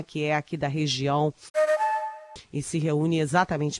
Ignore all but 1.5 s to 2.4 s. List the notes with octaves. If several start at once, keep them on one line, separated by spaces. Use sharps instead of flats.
D#5
D#5
A5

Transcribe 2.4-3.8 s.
e se reúne exatamente